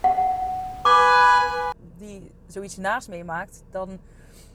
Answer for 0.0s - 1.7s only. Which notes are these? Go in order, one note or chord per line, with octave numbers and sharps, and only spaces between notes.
F#5
B4 G#5 D6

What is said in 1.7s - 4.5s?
die zoiets naast meemaakt, dan